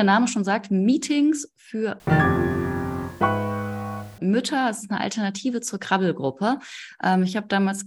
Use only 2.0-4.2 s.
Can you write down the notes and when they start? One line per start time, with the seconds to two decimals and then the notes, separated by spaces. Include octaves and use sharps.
2.07 F1 D#3 A6
2.19 G1 F2 C3 D6 G#6
3.21 G#2 B4 E5 G5 C#6 F#6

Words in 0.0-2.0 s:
Name schon sagt, Meetings für